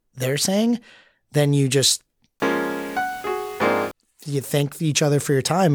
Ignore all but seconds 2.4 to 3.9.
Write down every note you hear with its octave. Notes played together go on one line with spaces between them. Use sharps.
F3 G#3 A#3 C#4
F#5
F#4 G#4
G#2 F3 G#3 A#3 C4 D4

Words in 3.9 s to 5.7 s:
you thank each other for your time